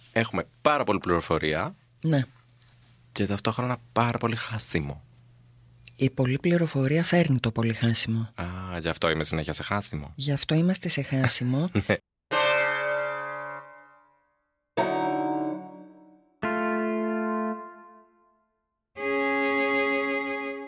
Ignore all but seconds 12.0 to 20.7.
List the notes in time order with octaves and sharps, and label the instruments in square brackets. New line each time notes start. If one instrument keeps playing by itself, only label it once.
[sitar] C#3 D4 C5
[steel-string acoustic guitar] D3 F#3 D#4 E4 F#5 A#5
[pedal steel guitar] A3 F4
[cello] C#4 G#4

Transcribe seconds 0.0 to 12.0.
Έχουμε πάρα πολύ πληροφορία Ναι. και ταυτόχρονα πάρα πολύ χάσιμο. Η πολλή πληροφορία φέρνει το πολύ χάσιμο. Α, γι' αυτό είμαι συνέχεια σε χάσιμο. Γι' αυτό είμαστε σε χάσιμο Ναι.